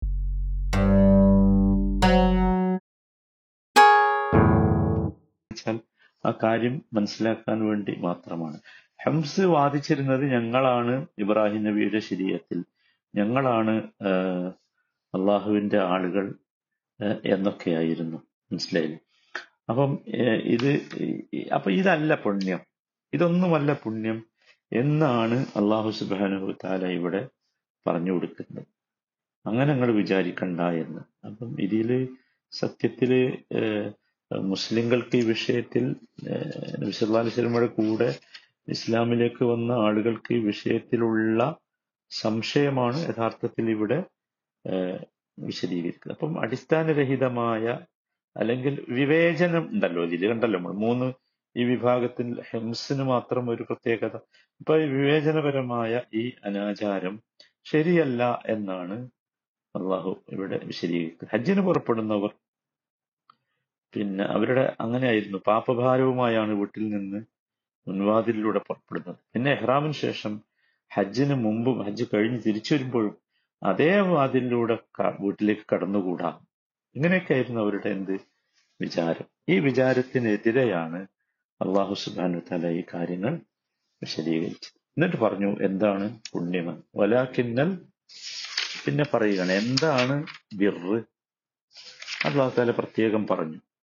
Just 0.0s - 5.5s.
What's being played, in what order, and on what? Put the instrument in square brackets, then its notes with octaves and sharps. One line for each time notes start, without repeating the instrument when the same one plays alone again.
[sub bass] F#1
[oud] G2
F#3
[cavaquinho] G#4 A#4 C#5
[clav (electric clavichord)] G1 E2 A2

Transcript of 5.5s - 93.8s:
വെച്ചാൽ ആ കാര്യം മനസ്സിലാക്കാൻ വേണ്ടി മാത്രമാണ്. ഹംസ് വാദിച്ചിരുന്നത് ഞങ്ങളാണ് ഇബ്രാഹിം നബിയുടെ ശരീരത്തിൽ. ഞങ്ങളാണ് അള്ളാഹുവിന്റെ ആളുകൾ എന്നൊക്കെയായിരുന്നു. മനസ്സിലായില്ലേ? അപ്പം ഇത് അപ്പൊ ഇതല്ല പുണ്യം. ഇതൊന്നുമല്ല പുണ്യം എന്നാണ് അള്ളാഹു സുബാനു താല ഇവിടെ പറഞ്ഞു കൊടുക്കുന്നത്. അങ്ങനെ നിങ്ങൾ വിചാരിക്കണ്ട എന്ന്. അപ്പം ഇതിൽ സത്യത്തിൽ മുസ്ലിങ്ങൾക്ക് ഈ വിഷയത്തിൽ ഏഹ്, നബി സല്ലല്ലാഹു അലൈഹി വസല്ലമയുടെ കൂടെ ഇസ്ലാമിലേക്ക് വന്ന ആളുകൾക്ക് ഈ വിഷയത്തിലുള്ള സംശയമാണ് യഥാർത്ഥത്തിൽ ഇവിടെ വിശദീകരിക്കുന്നത് അപ്പം അടിസ്ഥാനരഹിതമായ അല്ലെങ്കിൽ വിവേചനം ഉണ്ടല്ലോ ഇതിൽ കണ്ടല്ലോ നമ്മൾ. മൂന്ന് ഈ വിഭാഗത്തിൽ ഹെംസിന് മാത്രം ഒരു പ്രത്യേകത. അപ്പൊ ഈ വിവേചനപരമായ ഈ അനാചാരം ശരിയല്ല എന്നാണ് അള്ളാഹു ഇവിടെ വിശദീകരിക്കുന്നത്. ഹജ്ജിന് പുറപ്പെടുന്നവർ പിന്നെ അവരുടെ അങ്ങനെയായിരുന്നു. പാപഭാരവുമായാണ് വീട്ടിൽ നിന്ന് മുൻവാതിലിലൂടെ പുറപ്പെടുന്നത്. പിന്നെ എഹ്റാമിന് ശേഷം ഹജ്ജിന് മുമ്പും ഹജ്ജ് കഴിഞ്ഞ് തിരിച്ചു വരുമ്പോഴും അതേ വാതിലിലൂടെ ക- വീട്ടിലേക്ക് കടന്നുകൂടാ. ഇങ്ങനെയൊക്കെ ആയിരുന്നു അവരുടെ എന്ത് വിചാരം. ഈ വിചാരത്തിനെതിരെയാണ് അള്ളാഹു സുബാനു തല ഈ കാര്യങ്ങൾ വിശദീകരിച്ചത്. എന്നിട്ട് പറഞ്ഞു എന്താണ് പുണ്യമ വലാക്കിന്നൽ പിന്നെ പറയുകയാണ് എന്താണ് ബിർറ്? അള്ളാഹു താല പ്രത്യേകം പറഞ്ഞു